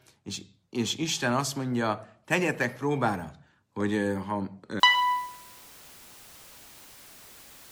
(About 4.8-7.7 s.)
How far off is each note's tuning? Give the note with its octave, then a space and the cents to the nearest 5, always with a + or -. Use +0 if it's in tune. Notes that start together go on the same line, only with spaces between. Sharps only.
B5 +5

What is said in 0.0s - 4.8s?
és, és Isten azt mondja, tegyetek próbára, hogy ha